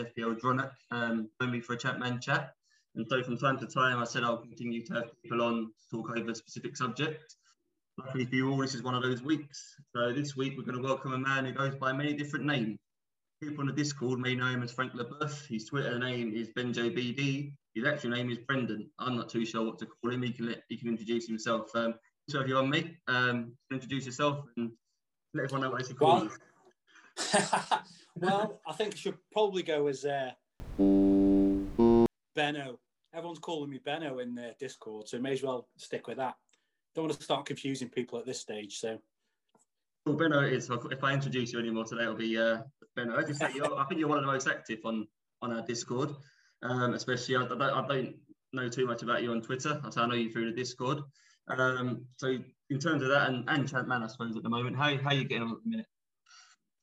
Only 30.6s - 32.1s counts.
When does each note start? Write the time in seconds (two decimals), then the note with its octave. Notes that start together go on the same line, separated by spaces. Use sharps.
30.79 G2
31.79 A#2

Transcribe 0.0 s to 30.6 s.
FPL Dronic, um, joined me for a chat man chat. And so from time to time, I said I'll continue to have people on to talk over specific subject. Luckily for you all, this is one of those weeks. So this week, we're going to welcome a man who goes by many different names. People on the Discord may know him as Frank Leboeuf. His Twitter name is BenjoBD. His actual name is Brendan. I'm not too sure what to call him. He can let, he can introduce himself. Um, so if you're on, mate, um, introduce yourself and let everyone know what he's called. Well, well, I think I should probably go as uh,